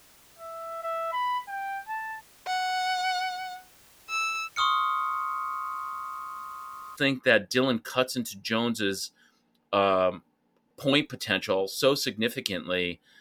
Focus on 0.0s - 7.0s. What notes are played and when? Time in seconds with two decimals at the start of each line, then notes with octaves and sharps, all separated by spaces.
0.39 E5
0.83 E5
1.12 B5
1.48 G5
1.88 A5
2.47 F#5
4.10 E6
4.56 C6 C#6 D#6 F6 C#7